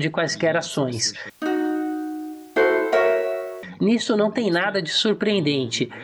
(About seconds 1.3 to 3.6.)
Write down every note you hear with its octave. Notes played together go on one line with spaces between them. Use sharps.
D#4 F#4
E4 F#4 A4 C5
F#4 A#4 C#5 E5